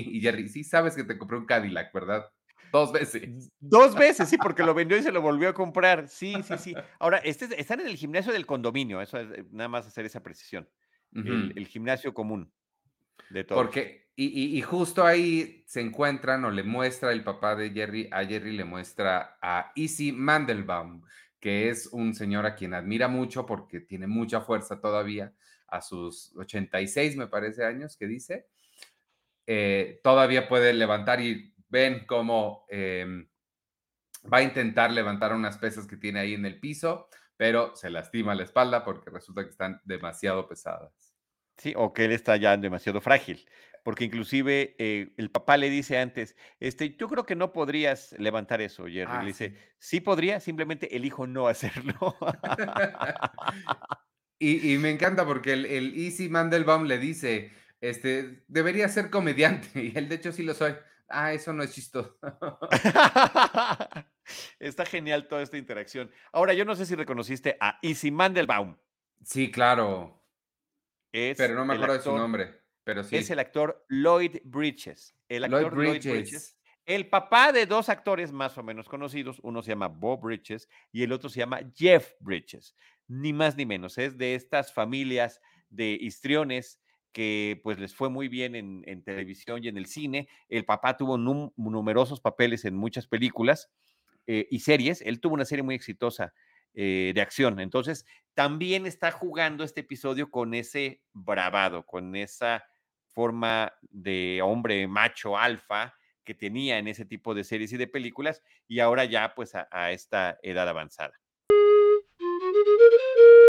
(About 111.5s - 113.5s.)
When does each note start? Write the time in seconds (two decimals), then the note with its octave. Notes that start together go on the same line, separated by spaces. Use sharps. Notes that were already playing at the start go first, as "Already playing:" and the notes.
Already playing: G#4
112.20 F4
112.39 F#4
112.52 G#4
112.64 G#4
112.78 A#4
112.90 A#4
112.97 C5
113.16 A#4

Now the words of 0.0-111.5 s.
Y Jerry, sí sabes que te compré un Cadillac, ¿verdad? Dos veces. Dos veces, sí, porque lo vendió y se lo volvió a comprar. Sí, sí, sí. Ahora, este, están en el gimnasio del condominio, eso es eh, nada más hacer esa precisión. el, gimnasio común de todos. Porque, y, justo ahí se encuentran o le muestra el papá de Jerry, a Jerry le muestra a Easy Mandelbaum, que es un señor a quien admira mucho porque tiene mucha fuerza todavía a sus 86, me parece, años que dice, eh, todavía puede levantar y ven cómo em, va a intentar levantar unas pesas que tiene ahí en el piso, pero se lastima la espalda porque resulta que están demasiado pesadas. Sí, o que él está ya demasiado frágil, porque inclusive eh, el papá le dice antes, este, yo creo que no podrías levantar eso, Jerry. le ah, dice, sí. sí podría, simplemente elijo no hacerlo. Y, me encanta porque el, el, Easy Mandelbaum le dice, este, debería ser comediante, y él de hecho sí lo soy. Ah, eso no es chistoso. Está genial toda esta interacción. Ahora, yo no sé si reconociste a Easy Mandelbaum. Sí, claro. pero no me acuerdo de su nombre, pero sí. Es el actor Lloyd Bridges. El actor Lloyd Bridges. El papá de dos actores más o menos conocidos, uno se llama Bob Bridges y el otro se llama Jeff Bridges. ni más ni menos. Es de estas familias de histriones que pues les fue muy bien en, televisión y en el cine. El papá tuvo numerosos papeles en muchas películas eh, y series. Él tuvo una serie muy exitosa eh, de acción. Entonces, también está jugando este episodio con ese bravado, con esa forma de hombre macho alfa que tenía en ese tipo de series y de películas y ahora ya pues a, esta edad avanzada.